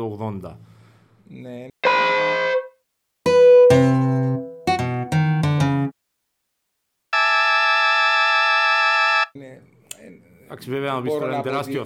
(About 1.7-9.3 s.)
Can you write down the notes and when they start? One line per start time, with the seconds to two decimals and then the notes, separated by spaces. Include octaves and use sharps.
1.85 C5 B5
3.26 B4
3.70 C3
4.67 F#4
4.79 B2
5.12 D#3
5.43 D3
5.60 C#3
7.13 E5 G#5 A5 D6 E6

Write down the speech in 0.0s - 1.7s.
του 80. Ναι,